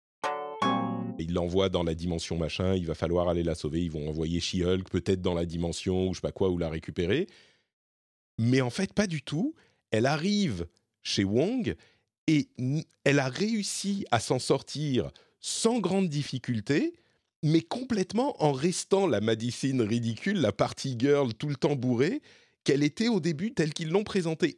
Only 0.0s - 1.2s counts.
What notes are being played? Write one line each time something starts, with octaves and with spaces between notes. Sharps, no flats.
D3 F#3 D4 A4
A#2 F#3 G3 A#3 C4 D4 G#5 C#6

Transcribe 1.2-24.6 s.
il l'envoie dans la dimension machin, il va falloir aller la sauver, ils vont envoyer She-Hulk peut-être dans la dimension ou je sais pas quoi, ou la récupérer. Mais en fait, pas du tout. Elle arrive chez Wong et elle a réussi à s'en sortir sans grande difficulté mais complètement en restant la Madison ridicule, la party girl tout le temps bourrée, qu'elle était au début telle qu'ils l'ont présentée.